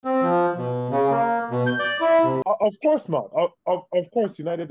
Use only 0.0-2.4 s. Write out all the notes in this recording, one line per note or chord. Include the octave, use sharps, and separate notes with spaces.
C4
F3
B2
C#3
A#3
B2
G6
D5
E4
C3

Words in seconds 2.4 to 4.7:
Of course not. Of, of, of course, United